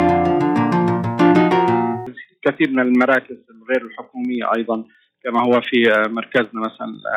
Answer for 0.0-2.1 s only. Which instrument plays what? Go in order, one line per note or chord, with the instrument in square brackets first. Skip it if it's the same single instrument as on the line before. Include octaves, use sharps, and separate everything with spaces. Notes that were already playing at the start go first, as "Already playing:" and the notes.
Already playing: [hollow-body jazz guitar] F2 D4 F4
D3
F3
D3
A#2 A#3
F3
A#2
A#2
F3 D4 F4
F3 D#4 F#4
F3 F#4 A#4
A#2